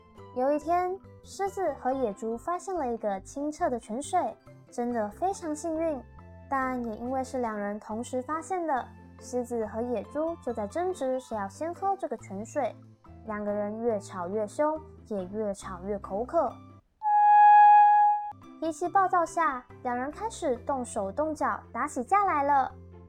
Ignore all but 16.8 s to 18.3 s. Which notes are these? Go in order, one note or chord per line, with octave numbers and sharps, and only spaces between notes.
G#5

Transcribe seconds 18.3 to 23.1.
脾气暴躁下，两人开始动手动脚，打起架来了。